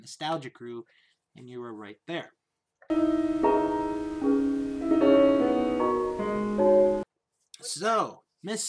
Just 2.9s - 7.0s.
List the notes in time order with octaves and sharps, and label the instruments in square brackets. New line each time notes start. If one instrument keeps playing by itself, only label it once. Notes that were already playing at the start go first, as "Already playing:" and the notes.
Already playing: [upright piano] D#4 E4
[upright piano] D#4 [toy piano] G#4 B4 E5 A#5
[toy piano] C#4 G#4 B4
[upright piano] E4
D#4
[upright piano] C#4 [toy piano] E4 G#4 C#5
[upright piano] B3
[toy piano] F#4 A#4 D#5 A#5 C#6
[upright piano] G#3
[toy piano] D#4 F#4 C#5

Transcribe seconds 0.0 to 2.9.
Nostalgia Crew, and you are right there.